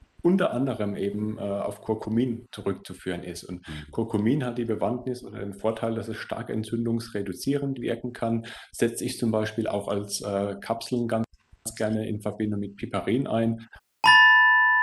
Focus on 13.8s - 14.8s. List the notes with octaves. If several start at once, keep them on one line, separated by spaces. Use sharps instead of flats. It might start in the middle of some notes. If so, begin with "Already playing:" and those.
A5 B5 A6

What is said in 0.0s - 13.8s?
unter anderem eben äh, auf Kurkumin zurückzuführen ist. Und mhm. Kurkumin hat die Bewandtnis oder den Vorteil, dass es stark entzündungsreduzierend wirken kann. Setze ich zum Beispiel auch als äh, Kapseln ganz gerne in Verbindung mit Piperin ein.